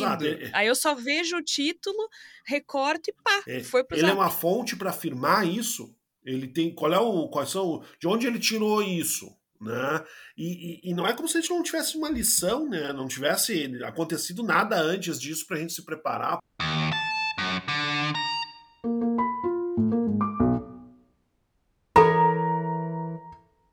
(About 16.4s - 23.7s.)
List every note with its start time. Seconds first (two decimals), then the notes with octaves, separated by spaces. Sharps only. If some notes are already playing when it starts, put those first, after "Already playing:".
16.60 D#2
16.92 A5
17.38 F#2
17.68 D3
18.15 A#5
18.84 A#3
19.01 A#3
19.18 B5
19.44 F4
19.77 A2
19.92 A#3
20.07 G#2
20.21 D6
20.40 B1
21.96 E3 A4 A#4 C#5 A#5 B5